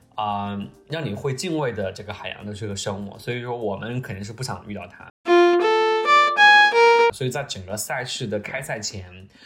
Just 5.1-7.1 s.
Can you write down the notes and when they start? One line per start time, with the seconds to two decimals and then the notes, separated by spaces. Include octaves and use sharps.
5.27 F4
5.62 A4
6.07 D5
6.38 G#5
6.74 A#4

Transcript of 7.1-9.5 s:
所以在整个赛事的开赛前，